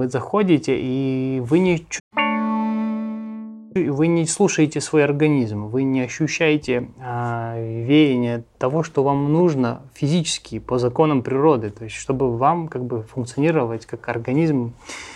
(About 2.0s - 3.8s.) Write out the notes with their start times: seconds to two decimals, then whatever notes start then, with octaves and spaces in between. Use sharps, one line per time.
2.17 A3 D4 C#5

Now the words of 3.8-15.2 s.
вы не слушаете свой организм, вы не ощущаете а, веяние того, что вам нужно физически по законам природы, то есть чтобы вам как бы функционировать как организм.